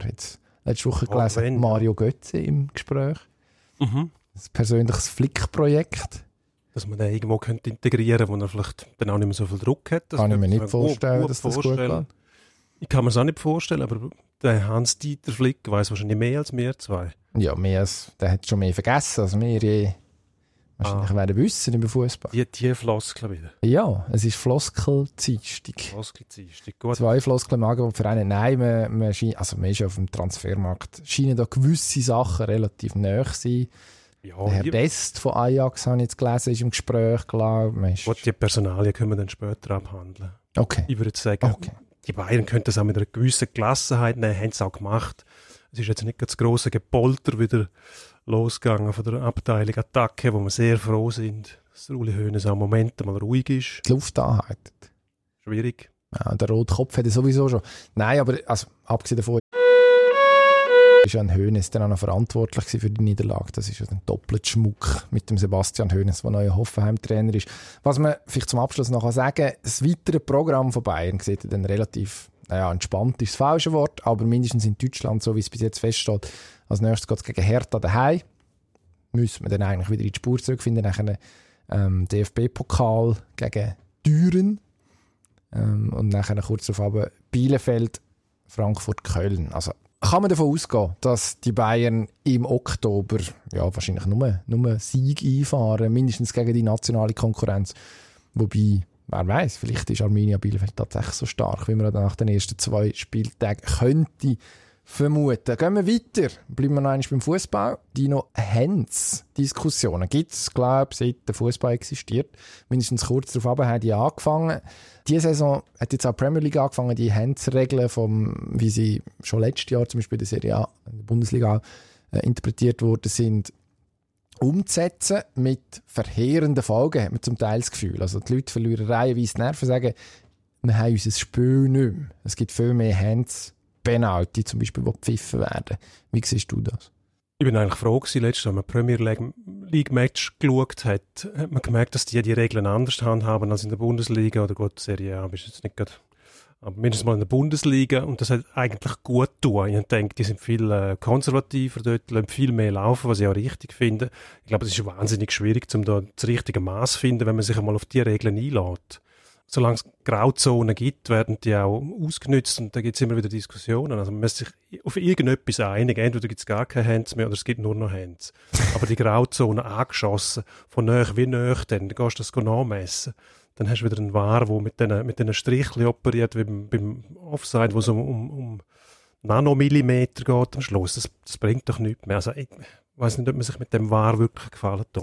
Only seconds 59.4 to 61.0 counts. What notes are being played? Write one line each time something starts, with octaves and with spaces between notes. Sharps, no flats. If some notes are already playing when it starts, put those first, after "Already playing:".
B4
C#5
B4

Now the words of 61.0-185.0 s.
ist ja ein Hönes dann auch noch verantwortlich für die Niederlage. Das ist ja ein doppelt Schmuck mit dem Sebastian Hönes, der neuer Hoffenheim-Trainer ist. Was man vielleicht zum Abschluss noch sagen kann, das weitere Programm von Bayern sieht dann relativ, naja, entspannt ist das falsche Wort, aber mindestens in Deutschland, so wie es bis jetzt feststeht, als nächstes geht es gegen Hertha daheim. Müssen wir dann eigentlich wieder in die Spur zurückfinden, nach einem ähm, DFB-Pokal gegen Düren ähm, und nachher kurz darauf Bielefeld, Frankfurt, Köln. Also kann man davon ausgehen, dass die Bayern im Oktober ja, wahrscheinlich nur, nur Sieg einfahren, mindestens gegen die nationale Konkurrenz. Wobei, wer weiß, vielleicht ist Arminia Bielefeld tatsächlich so stark, wie man nach den ersten zwei Spieltagen könnte vermuten. Gehen wir weiter. Bleiben wir noch einmal beim Fußball. Dino Hens Diskussionen gibt es, glaube ich, seit der Fußball existiert. Mindestens kurz darauf haben die angefangen. Diese Saison hat jetzt auch die Premier League angefangen, die Hens-Regeln, wie sie schon letztes Jahr zum Beispiel in der Serie A, in der Bundesliga äh, interpretiert worden sind, umzusetzen mit verheerenden Folgen, hat man zum Teil das Gefühl. Also die Leute verlieren reihenweise Nerven, sagen, wir haben unser Spiel nicht mehr. Es gibt viel mehr Hands Penalty zum Beispiel, die gepfiffen werden. Wie siehst du das? Ich bin eigentlich froh gewesen, letztes Mal, man Premier League Match geschaut hat, hat man gemerkt, dass die die Regeln anders handhaben als in der Bundesliga oder gut, Serie A, bist jetzt nicht gerade, aber mindestens mal in der Bundesliga und das hat eigentlich gut tun. Ich denke, die sind viel äh, konservativer dort, lassen viel mehr laufen, was ich auch richtig finde. Ich glaube, es ist wahnsinnig schwierig, um da das richtige Maß zu finden, wenn man sich einmal auf die Regeln einlädt solange es Grauzonen gibt, werden die auch ausgenützt und da gibt es immer wieder Diskussionen. Also man muss sich auf irgendetwas einigen. Entweder gibt es gar keine Hands mehr oder es gibt nur noch Hands. Aber die Grauzonen angeschossen, von näher wie näher, dann gehst du das nachmessen. Dann hast du wieder einen War, der mit diesen mit Strichchen operiert, wie beim, beim Offside, wo es um, um, um Nanomillimeter geht am Schluss. Das, das bringt doch nichts mehr. Also ich weiß nicht, ob man sich mit dem War wirklich gefallen tut,